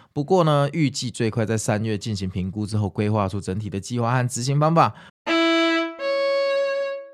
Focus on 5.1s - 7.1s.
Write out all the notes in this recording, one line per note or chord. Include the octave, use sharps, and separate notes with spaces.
E4
C#5